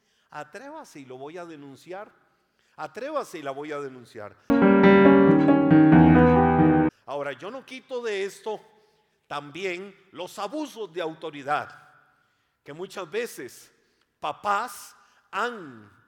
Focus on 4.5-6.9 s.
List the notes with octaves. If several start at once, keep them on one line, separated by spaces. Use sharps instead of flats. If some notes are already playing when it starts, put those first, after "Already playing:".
Already playing: A#3 C#4
G3
G3
C#4
D#3
C#4
D#3
E2
B3
G4
D#3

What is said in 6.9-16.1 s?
Ahora, yo no quito de esto también los abusos de autoridad, que muchas veces papás han